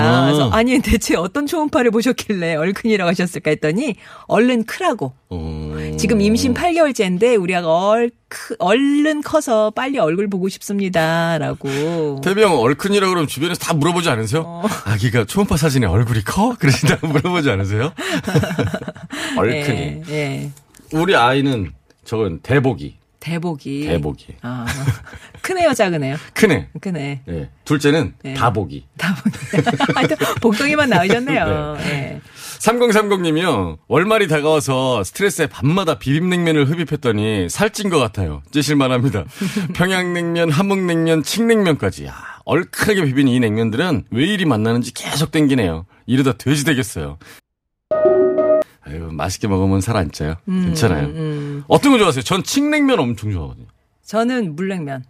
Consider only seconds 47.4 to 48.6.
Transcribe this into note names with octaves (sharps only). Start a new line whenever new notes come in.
D#5
F#4
D4
D#5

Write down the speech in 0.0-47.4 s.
아. 그래서 아니, 대체 어떤 초음파를 보셨길래 얼큰이라고 하셨을까 했더니, 얼른 크라고. 어. 지금 임신 8개월째인데, 우리 아가 얼, 크, 얼른 커서 빨리 얼굴 보고 싶습니다. 라고. 태명 얼큰이라 그러면 주변에서 다 물어보지 않으세요? 어. 아기가 초음파 사진에 얼굴이 커? 그러신다 물어보지 않으세요? 얼큰이. 예, 예. 우리 아이는 저건 대복이. 대복이. 대복이. 아, 크네요, 작으네요. 크네. 크네. 예. 둘째는 네. 다복이. 다복이. 하여튼 복덩이만 나오셨네요. 예. 3030님이요. 월말이 다가와서 스트레스에 밤마다 비빔냉면을 흡입했더니 살찐 것 같아요. 찌실만 합니다. 평양냉면, 함흥냉면, 칡냉면까지. 야, 얼큰하게 비빈 이 냉면들은 왜 이리 만나는지 계속 땡기네요. 이러다 돼지 되겠어요.